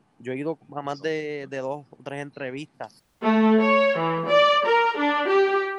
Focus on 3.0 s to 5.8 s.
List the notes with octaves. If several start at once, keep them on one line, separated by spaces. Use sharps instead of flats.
A3
C#5
E3
D5
A#4
D4
G4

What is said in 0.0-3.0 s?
yo he ido a más de, dos o tres entrevistas.